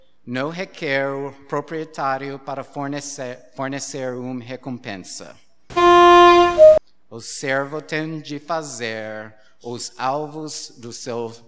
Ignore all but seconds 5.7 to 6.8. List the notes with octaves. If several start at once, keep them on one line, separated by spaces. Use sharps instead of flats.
F4
D#5